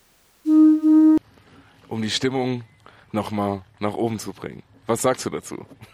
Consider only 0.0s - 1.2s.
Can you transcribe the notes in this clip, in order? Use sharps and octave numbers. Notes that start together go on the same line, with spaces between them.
D#4
D#4